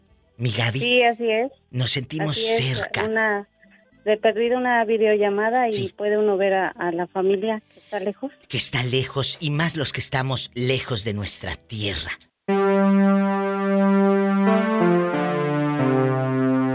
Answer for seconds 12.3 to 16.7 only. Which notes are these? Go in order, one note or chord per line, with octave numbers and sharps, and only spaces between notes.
G3
A3
F3
D3
C3